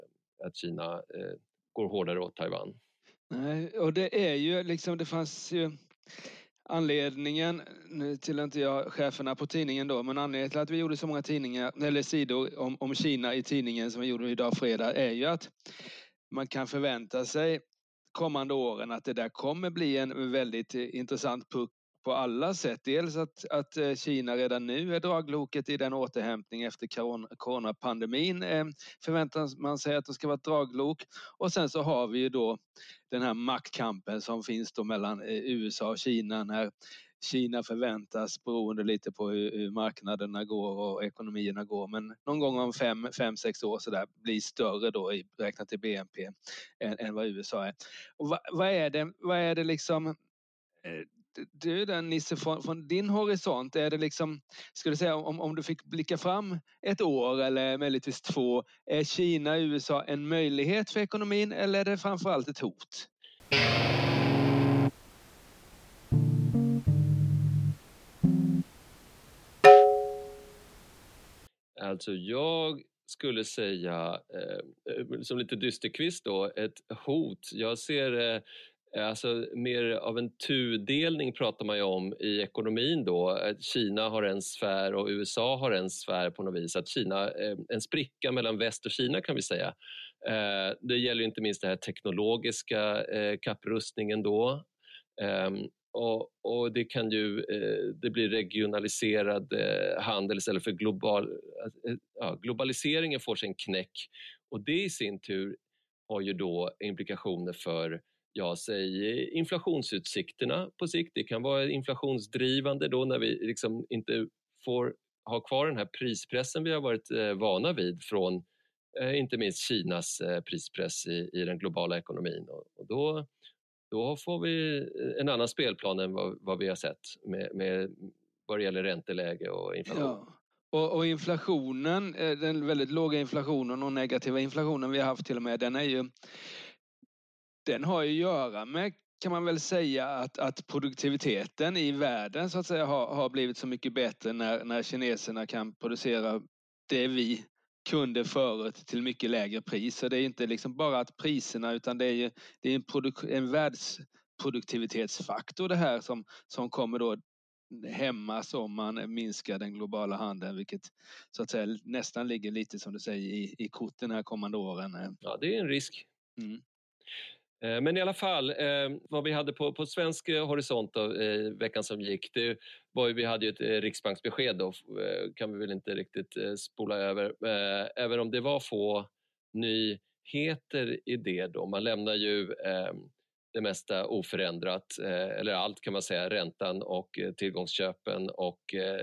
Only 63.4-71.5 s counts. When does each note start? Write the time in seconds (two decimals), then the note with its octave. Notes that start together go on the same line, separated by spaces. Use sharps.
63.53 A#2 C#3
66.12 A#2 D3 E3
66.53 C#3 A#3
66.86 G#2 D3 D#3
68.23 E3 F#3 C4
69.64 G#4 C#5 F#5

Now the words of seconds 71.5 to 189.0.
Alltså jag skulle säga, eh, som lite dysterkvist då, ett hot. Jag ser eh, Eh, alltså mer av en tudelning pratar man ju om i ekonomin då. Eh, Kina har en sfär och USA har en sfär på något vis. Att Kina, eh, en spricka mellan väst och Kina kan vi säga. Det gäller inte minst den här teknologiska kapprustningen då. Ehm, och, och, det kan ju det blir regionaliserad handel istället för global... Ja, globaliseringen får sig en knäck och det i sin tur har ju då implikationer för ja, säg inflationsutsikterna på sikt. Det kan vara inflationsdrivande då när vi liksom inte får ha kvar den här prispressen vi har varit eh, vana vid från eh, inte minst Kinas eh, prispress i, i den globala ekonomin. Och, och, då, då får vi en annan spelplan än vad, vad vi har sett med, med vad det gäller ränteläge och inflation. Ja. Och, och, inflationen, den väldigt låga inflationen och negativa inflationen vi har haft till och med, den är ju den har ju att göra med kan man väl säga att, att produktiviteten i världen så att säga har, har blivit så mycket bättre när, när kineserna kan producera det vi kunder förut till mycket lägre pris. Så det är inte liksom bara att priserna utan det är, ju, det är en, produk- en världsproduktivitetsfaktor det här som, som kommer då hämmas om man minskar den globala handeln, vilket så att säga nästan ligger lite som du säger i, i korten här kommande åren. Ja, det är en risk. Mm. Eh, men i alla fall, eh, vad vi hade på, på svensk eh, horisont då, veckan som gick, det var ju, vi hade ju ett riksbanksbesked då, kan vi väl inte riktigt spola över, även om det var få nyheter i det då. Man lämnar ju det mesta oförändrat, eller allt kan man säga, räntan och tillgångsköpen och